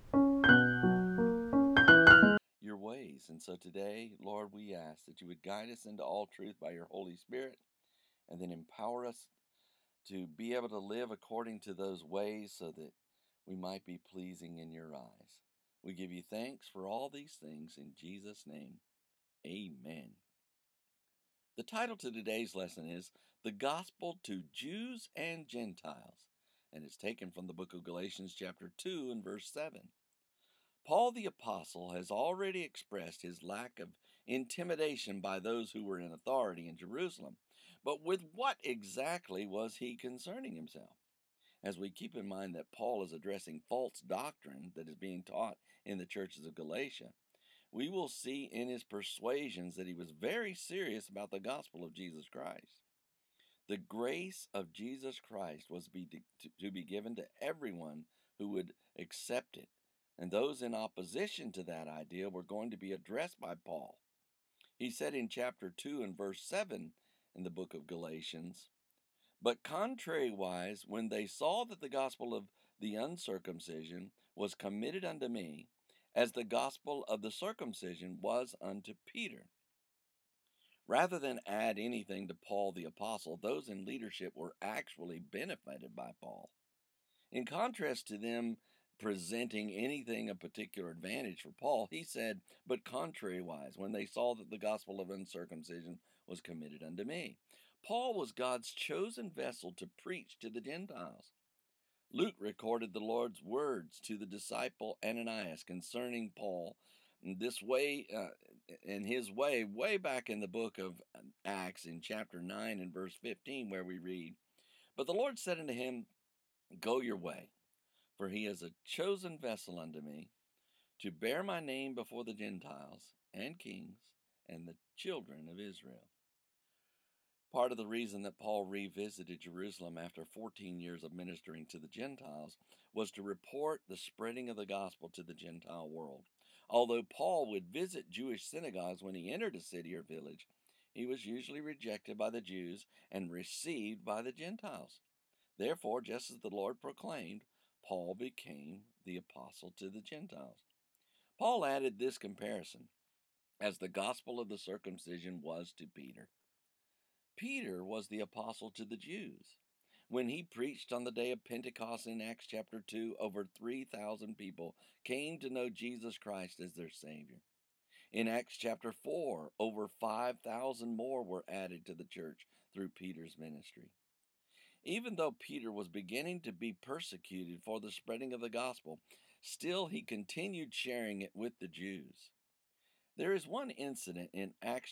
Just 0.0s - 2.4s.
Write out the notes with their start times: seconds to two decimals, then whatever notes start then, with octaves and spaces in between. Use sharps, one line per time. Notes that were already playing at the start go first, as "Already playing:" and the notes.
0.14 C#4
0.44 G6
0.48 B2 F#6
0.83 F#3
1.18 A#3
1.53 C#4
1.77 G6
1.88 E3 F#6
2.07 F#6
2.11 F6
2.22 G#3